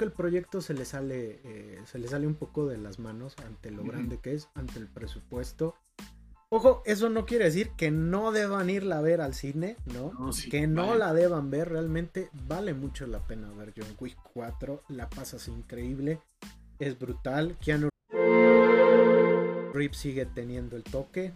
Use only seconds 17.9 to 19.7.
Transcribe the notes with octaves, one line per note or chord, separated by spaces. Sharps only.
F3 A#3 A4 A#4 C5